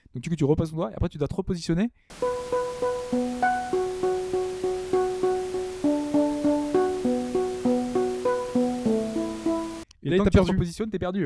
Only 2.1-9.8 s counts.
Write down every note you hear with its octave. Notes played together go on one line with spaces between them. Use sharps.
B4
B4
B4
B3
F#5
F#4
F#4
F#4
F#4
F#4
F#4
F#4
D4
D4
D4
F#4
B3
F#4
B3
F#4
B4
B3
A3
E4
E4